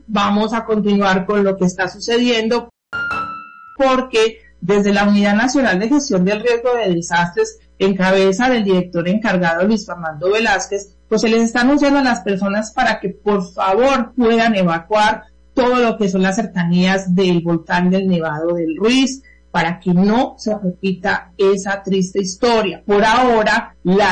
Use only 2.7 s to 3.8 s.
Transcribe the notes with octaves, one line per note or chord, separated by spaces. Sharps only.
F6
E6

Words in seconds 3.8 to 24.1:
porque desde la Unidad Nacional de Gestión del Riesgo de Desastres, en cabeza del director encargado Luis Fernando Velázquez, pues se les está anunciando a las personas para que por favor puedan evacuar todo lo que son las cercanías del volcán del Nevado del Ruiz, para que no se repita esa triste historia. Por ahora, la